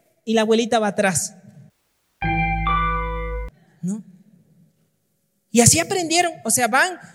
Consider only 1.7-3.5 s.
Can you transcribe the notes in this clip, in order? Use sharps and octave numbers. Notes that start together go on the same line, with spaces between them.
G#1 E3 G5 C7
B4 D6